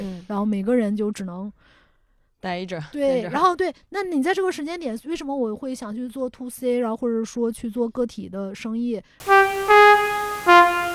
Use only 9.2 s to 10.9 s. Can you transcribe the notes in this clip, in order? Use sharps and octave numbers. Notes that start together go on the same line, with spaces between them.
G4
G#4
F4